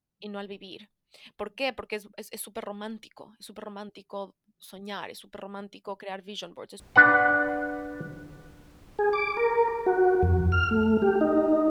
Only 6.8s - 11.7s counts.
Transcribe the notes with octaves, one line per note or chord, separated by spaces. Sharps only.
D4 B4 F#5
G#4
D6
A#4
F#4
F2
F6
A3
G4
D#4